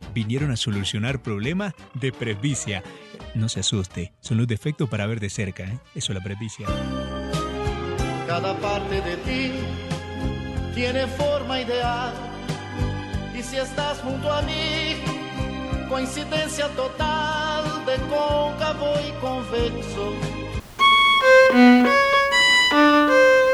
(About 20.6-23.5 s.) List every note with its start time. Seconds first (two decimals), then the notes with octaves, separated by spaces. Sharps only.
20.80 C#6
21.24 C5
21.53 B3
21.88 C#5
22.32 B5
22.75 D4
23.09 C5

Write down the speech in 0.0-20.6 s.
vinieron a solucionar problemas de presbicia. No se asuste, son los defectos para ver de cerca, ¿eh? Eso es la presbicia. Cada parte de ti tiene forma ideal. Y si estás junto a mí, coincidencia total de cóncavo y convexo.